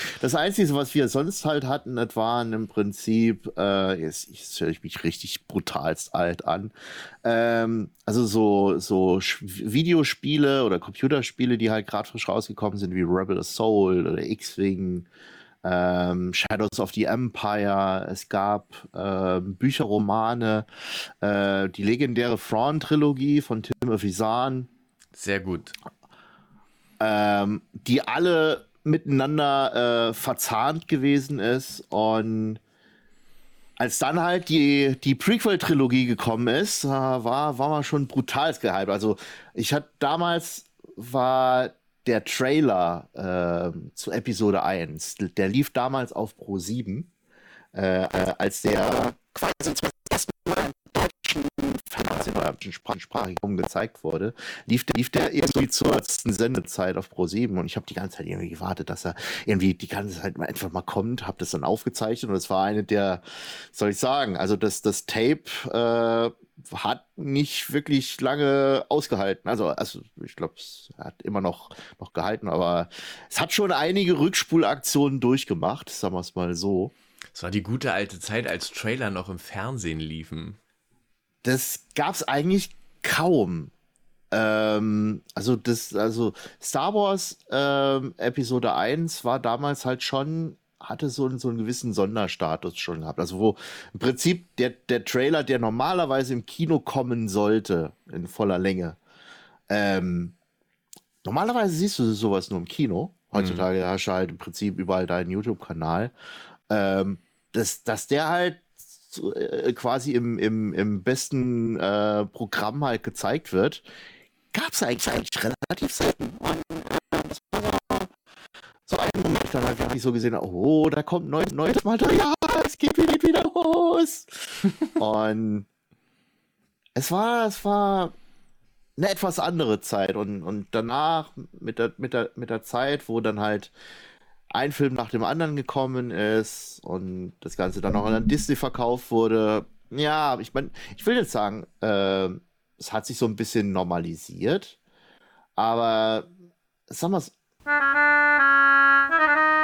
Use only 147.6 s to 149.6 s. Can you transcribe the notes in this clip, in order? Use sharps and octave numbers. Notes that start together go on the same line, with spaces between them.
D4
C#4
D4
C#4
E4
D#4
D4
D#4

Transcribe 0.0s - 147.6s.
Das Einzige, was wir sonst halt hatten, das waren im Prinzip, äh, jetzt, jetzt höre ich mich richtig brutalst alt an, ähm, also so, so Videospiele oder Computerspiele, die halt gerade frisch rausgekommen sind, wie Rebel Soul oder X-Wing, ähm, Shadows of the Empire, es gab äh, Bücher, Romane, äh, die legendäre Thrawn-Trilogie von Timothy Zahn. Sehr gut. Ähm, die alle miteinander äh, verzahnt gewesen ist und als dann halt die, die Prequel-Trilogie gekommen ist, äh, war, war man schon brutal gehypt. Also ich hatte damals war der Trailer äh, zu Episode 1, der lief damals auf Pro 7, äh, als der quasi zum ersten Mal im deutschen im Sprachraum gezeigt wurde, lief, lief der irgendwie zur letzten Sendezeit auf Pro 7 und ich habe die ganze Zeit irgendwie gewartet, dass er irgendwie die ganze Zeit einfach mal kommt, habe das dann aufgezeichnet. Und es war eine der, soll ich sagen, also das, das Tape äh, hat nicht wirklich lange ausgehalten. Also, also ich glaube, es hat immer noch, noch gehalten, aber es hat schon einige Rückspulaktionen durchgemacht, sagen wir es mal so. Es war die gute alte Zeit, als Trailer noch im Fernsehen liefen. Das gab es eigentlich kaum. Ähm, also das, also Star Wars ähm, Episode 1 war damals halt schon hatte so, so einen gewissen Sonderstatus schon gehabt. Also wo im Prinzip der, der Trailer, der normalerweise im Kino kommen sollte, in voller Länge, ähm, normalerweise siehst du sowas nur im Kino. Heutzutage mhm. hast du halt im Prinzip überall deinen YouTube-Kanal. Ähm, dass, dass der halt äh, quasi im, im, im besten äh, Programm halt gezeigt wird, gab es eigentlich, eigentlich relativ selten. Äh, so so einen Moment dann halt wirklich so gesehen, oh, da kommt neu, neues Material, es geht wieder los. und es war, es war eine etwas andere Zeit und, und danach mit der, mit der, mit der Zeit, wo dann halt ein Film nach dem anderen gekommen ist und das Ganze dann auch an Disney verkauft wurde. Ja, ich meine, ich will jetzt sagen, äh, es hat sich so ein bisschen normalisiert, aber sagen wir